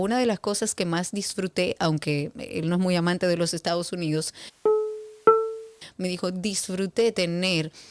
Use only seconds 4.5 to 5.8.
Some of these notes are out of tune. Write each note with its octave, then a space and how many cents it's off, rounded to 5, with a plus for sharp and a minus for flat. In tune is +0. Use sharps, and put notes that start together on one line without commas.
A4 -40
A4 +20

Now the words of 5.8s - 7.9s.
me dijo, disfruté tener